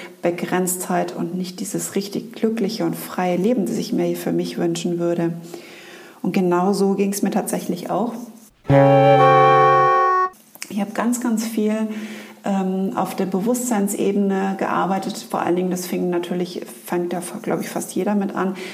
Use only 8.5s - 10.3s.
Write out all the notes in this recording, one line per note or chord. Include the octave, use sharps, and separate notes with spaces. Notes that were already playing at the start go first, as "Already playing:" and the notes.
C#3 A4 C#5 G5
F#4 C5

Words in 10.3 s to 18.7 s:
Ich habe ganz, ganz viel ähm, auf der Bewusstseinsebene gearbeitet. Vor allen Dingen, das fing natürlich, fängt da, glaube ich, fast jeder mit an.